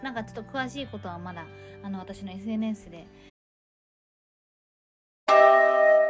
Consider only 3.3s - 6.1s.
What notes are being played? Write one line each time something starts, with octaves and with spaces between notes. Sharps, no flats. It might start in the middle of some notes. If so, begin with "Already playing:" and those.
C4 G4 D#5 E5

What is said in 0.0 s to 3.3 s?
なんかちょっと詳しいことはまだ あの私の SNS で